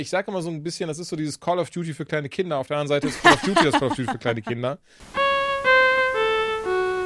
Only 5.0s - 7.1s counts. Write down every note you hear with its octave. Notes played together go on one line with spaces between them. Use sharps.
C#5
C5
A4
F#4